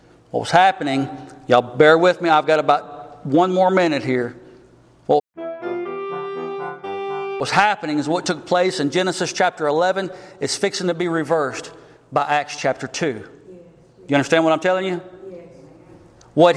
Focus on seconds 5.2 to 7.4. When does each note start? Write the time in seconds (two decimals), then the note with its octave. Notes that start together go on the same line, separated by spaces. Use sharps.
5.35 E2 E4
5.60 B2 G3 F4
5.84 E2 G4
6.09 D3 F3
6.33 E2
6.58 D3 F3
6.82 G2 G4
7.07 D3 G3